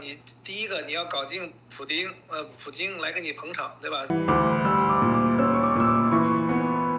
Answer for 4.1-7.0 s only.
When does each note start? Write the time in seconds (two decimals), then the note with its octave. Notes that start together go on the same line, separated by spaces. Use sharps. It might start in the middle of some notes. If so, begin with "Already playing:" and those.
Already playing: E3 G3 F#5
4.28 D2 D6
4.65 G3 E6
4.89 D6
5.02 A#2
5.14 D6
5.39 C#4 E6
5.54 C#6
5.63 D6
5.76 A#2 E6
5.88 D6
6.12 E3 C#6
6.49 B3 C#6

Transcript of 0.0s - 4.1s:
你第一个你要搞定普京，呃，普京来给你捧场，对吧？